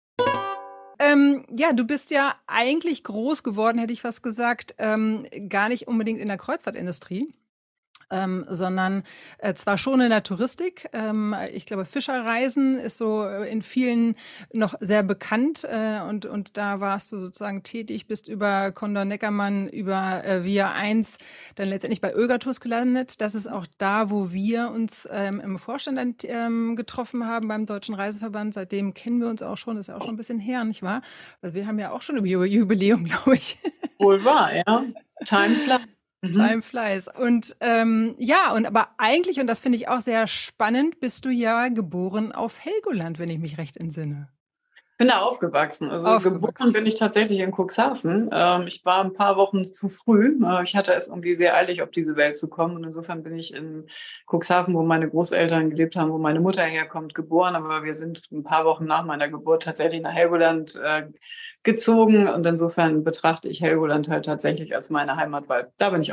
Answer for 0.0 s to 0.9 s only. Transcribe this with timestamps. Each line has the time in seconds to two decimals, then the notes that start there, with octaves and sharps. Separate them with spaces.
0.19 B4
0.26 C#5
0.34 G4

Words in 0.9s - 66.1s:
Ähm, ja, du bist ja eigentlich groß geworden, hätte ich fast gesagt, ähm, gar nicht unbedingt in der Kreuzfahrtindustrie ähm, sondern äh, zwar schon in der Touristik. Ähm, ich glaube, Fischerreisen ist so äh, in vielen noch sehr bekannt äh, und, und da warst du sozusagen tätig, bist über Condor Neckermann, über äh, Via 1 dann letztendlich bei Ögertours gelandet. Das ist auch da, wo wir uns ähm, im Vorstand ähm, getroffen haben beim Deutschen Reiseverband. Seitdem kennen wir uns auch schon, das ist ja auch schon ein bisschen her, nicht wahr? Also wir haben ja auch schon ein Jubiläum, glaube ich. Wohl wahr, ja. Time flies. Mhm. Time flies. Und ähm, ja, und aber eigentlich, und das finde ich auch sehr spannend, bist du ja geboren auf Helgoland, wenn ich mich recht entsinne. Bin da aufgewachsen. Also aufgewachsen. geboren bin ich tatsächlich in Cuxhaven. Ähm, ich war ein paar Wochen zu früh. Äh, ich hatte es irgendwie sehr eilig, auf diese Welt zu kommen. Und insofern bin ich in Cuxhaven, wo meine Großeltern gelebt haben, wo meine Mutter herkommt, geboren. Aber wir sind ein paar Wochen nach meiner Geburt tatsächlich nach Helgoland äh, gezogen und insofern betrachte ich Helgoland halt tatsächlich als meine Heimat, weil da bin ich